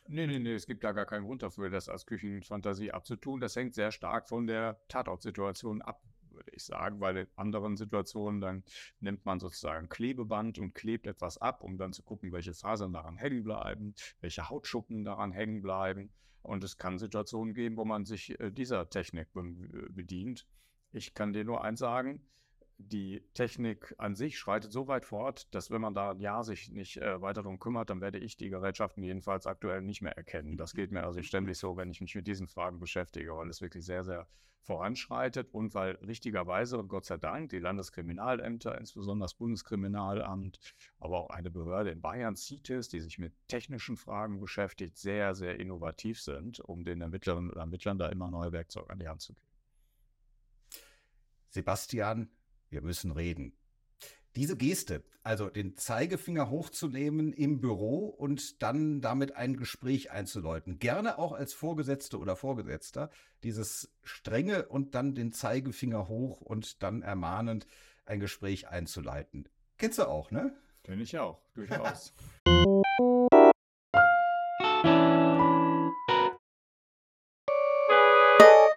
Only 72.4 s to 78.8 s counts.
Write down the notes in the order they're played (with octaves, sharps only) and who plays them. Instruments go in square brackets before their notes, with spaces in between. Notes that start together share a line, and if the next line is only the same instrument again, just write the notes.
[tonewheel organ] E2 F3 C6 F#6
G3
G5
B3
D4 E4 F#4 G4 A#4 E5
[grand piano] F5 F6
[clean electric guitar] F#4 A4
[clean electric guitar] E3 C#4 D4 [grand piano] E4
[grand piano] B5
[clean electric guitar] F#4 A#4 B4
[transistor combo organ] C#5 D5
[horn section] G#4 B4
[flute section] A4 G#5 [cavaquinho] D#5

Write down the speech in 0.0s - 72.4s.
Nee, nee, nee, es gibt da gar keinen Grund dafür, das als Küchenfantasie abzutun. Das hängt sehr stark von der Tatortsituation ab würde ich sagen, weil in anderen Situationen dann nimmt man sozusagen Klebeband und klebt etwas ab, um dann zu gucken, welche Fasern daran hängen bleiben, welche Hautschuppen daran hängen bleiben. Und es kann Situationen geben, wo man sich äh, dieser Technik bedient. Ich kann dir nur eins sagen, die Technik an sich schreitet so weit fort, dass wenn man da ein Jahr sich nicht äh, weiter darum kümmert, dann werde ich die Gerätschaften jedenfalls aktuell nicht mehr erkennen. Das geht mir also ständig so, wenn ich mich mit diesen Fragen beschäftige, weil es wirklich sehr, sehr voranschreitet und weil richtigerweise und Gott sei Dank die Landeskriminalämter, insbesondere das Bundeskriminalamt, aber auch eine Behörde in Bayern, CITES, die sich mit technischen Fragen beschäftigt, sehr, sehr innovativ sind, um den Ermittlerinnen und Ermittlern da immer neue Werkzeuge an die Hand zu geben. Sebastian, wir müssen reden. Diese Geste, also den Zeigefinger hochzunehmen im Büro und dann damit ein Gespräch einzuläuten, gerne auch als Vorgesetzte oder Vorgesetzter, dieses strenge und dann den Zeigefinger hoch und dann ermahnend ein Gespräch einzuleiten. Kennst du auch, ne? Kenn ich auch, durchaus.